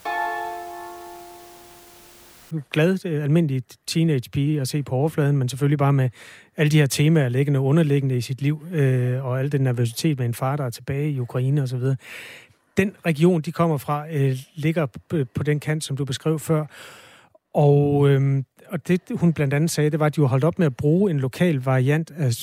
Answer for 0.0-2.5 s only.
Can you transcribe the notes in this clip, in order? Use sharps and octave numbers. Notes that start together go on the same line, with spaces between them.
F4 A4 G#5 C#6